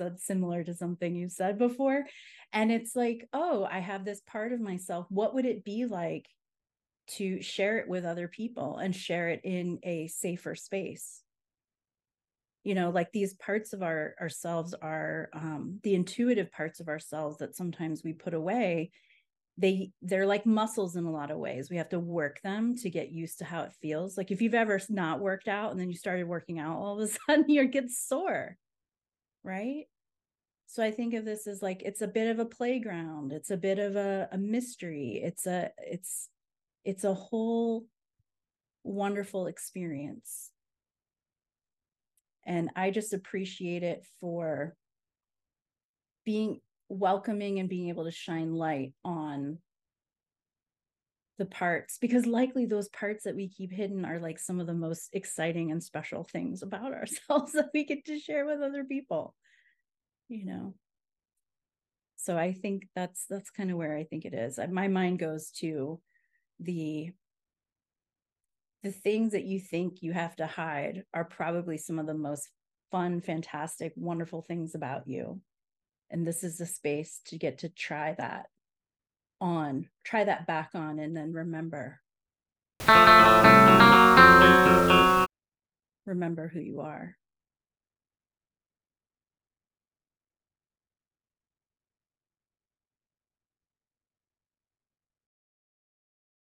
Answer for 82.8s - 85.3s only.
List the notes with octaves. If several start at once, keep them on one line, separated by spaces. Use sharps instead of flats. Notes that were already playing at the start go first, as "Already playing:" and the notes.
A3
F3
A3
A2
A3
C2 A3
F#3
A#3
F#3
F2 C4
F#3
F2
F#3